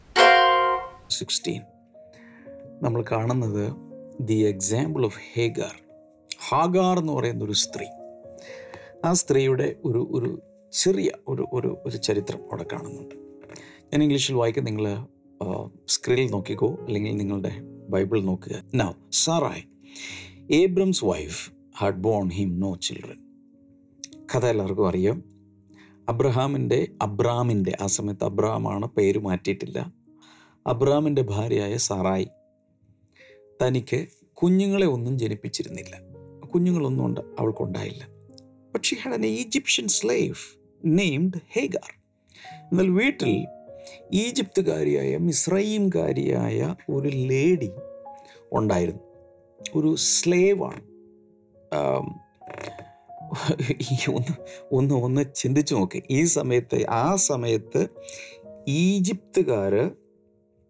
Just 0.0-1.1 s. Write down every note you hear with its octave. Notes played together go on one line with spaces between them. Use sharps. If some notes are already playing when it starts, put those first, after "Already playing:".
F#4 A#4 C5 F5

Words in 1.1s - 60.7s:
സിക്സ്റ്റീൻ. നമ്മൾ കാണുന്നത് the example of Hagar. Hagar എന്ന് പറയുന്ന ഒരു സ്ത്രീ. ആ സ്ത്രീയുടെ ഒരു ഒരു ചെറിയ ഒരു ഒരു ഒരു ചരിത്രം അവിടെ കാണുന്നുണ്ട്. ഞാൻ ഇംഗ്ലീഷിൽ വായിക്കാൻ നിങ്ങൾ സ്ക്രീനിൽ നോക്കിക്കോ. അല്ലെങ്കിൽ നിങ്ങളുടെ ബൈബിൾ നോക്കുക. Now Sarai Abram's wife had borne him no children കഥ എല്ലാവർക്കും അറിയാം. അബ്രഹാമിന്റെ അബ്രാമിന്റെ ആ സമയത്ത് അബ്രഹാമാണ് പേര് മാറ്റിയിട്ടില്ല. അബ്രഹാമിന്റെ ഭാര്യയായ സറായി. തനിക്ക് കുഞ്ഞുങ്ങളെ ഒന്നും ജനിപ്പിച്ചിരുന്നില്ല. കുഞ്ഞുങ്ങളൊന്നും ഉണ്ട് അവൾക്കുണ്ടായില്ല. പക്ഷേ had an Egyptian slave named Hagar എന്നാൽ വീട്ടിൽ ഈജിപ്തുകാരിയായ മിസ്രൈംകാരിയായ ഒരു ലേഡി ഉണ്ടായിരുന്നു. ഒരു സ്ലേവാണ് ഒന്ന് ഒന്ന് ഒന്ന് ചിന്തിച്ചു നോക്ക്. ഈ സമയത്ത് ആ സമയത്ത് ഈജിപ്തുകാർ